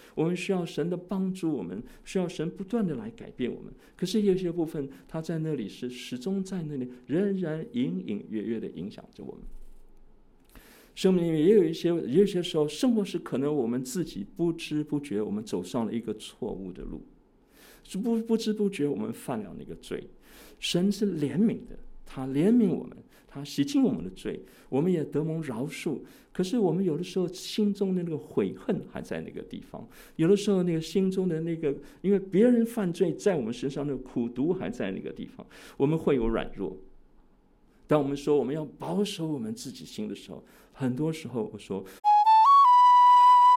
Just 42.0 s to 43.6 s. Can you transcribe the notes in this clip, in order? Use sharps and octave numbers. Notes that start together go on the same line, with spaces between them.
G#5
A5
C#6
B5